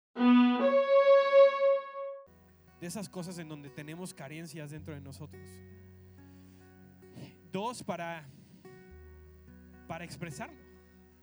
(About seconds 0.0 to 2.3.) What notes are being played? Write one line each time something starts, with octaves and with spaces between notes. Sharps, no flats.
B3
C#5